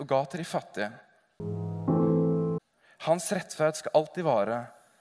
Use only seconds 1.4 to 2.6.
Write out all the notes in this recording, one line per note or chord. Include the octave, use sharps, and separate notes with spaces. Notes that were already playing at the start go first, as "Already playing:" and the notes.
Already playing: G#2 E3 G#3
E3 A3 C4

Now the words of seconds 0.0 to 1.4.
og ga til de fattige.